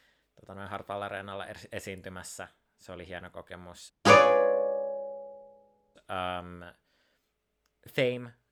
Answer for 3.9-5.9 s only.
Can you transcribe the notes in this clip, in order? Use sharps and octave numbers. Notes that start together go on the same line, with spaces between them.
F4 G#4 B4 C#5 D5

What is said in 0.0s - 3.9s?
tota, noin Hartwall Areenalla esiintymässä. Se oli hieno kokemus.